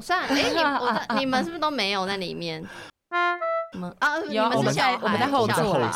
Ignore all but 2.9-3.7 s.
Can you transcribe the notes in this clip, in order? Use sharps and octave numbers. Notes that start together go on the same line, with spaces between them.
F4
E5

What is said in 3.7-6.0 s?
啊，你们是在我们在后座啦。